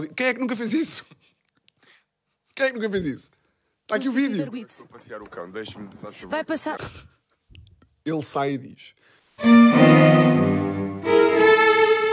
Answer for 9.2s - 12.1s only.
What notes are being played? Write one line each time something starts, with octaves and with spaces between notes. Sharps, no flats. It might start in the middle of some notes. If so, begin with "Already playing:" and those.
A#3 D5
D#3 F3 B3 C4 D#5
G2
E4 G#4 A#4
A4